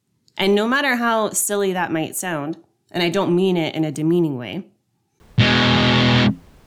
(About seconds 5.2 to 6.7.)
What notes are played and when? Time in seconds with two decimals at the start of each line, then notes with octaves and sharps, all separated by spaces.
5.39 B2 G#3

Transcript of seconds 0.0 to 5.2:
And no matter how silly that might sound, and I don't mean it in a demeaning way,